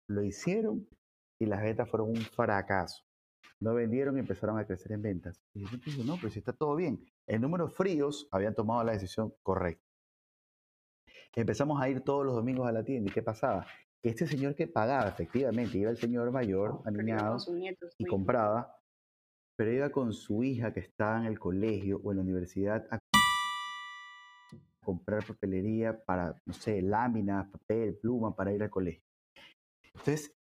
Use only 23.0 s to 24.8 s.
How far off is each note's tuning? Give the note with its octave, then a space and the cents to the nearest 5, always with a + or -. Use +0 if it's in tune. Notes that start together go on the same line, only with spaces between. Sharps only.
B5 -10 D6 +0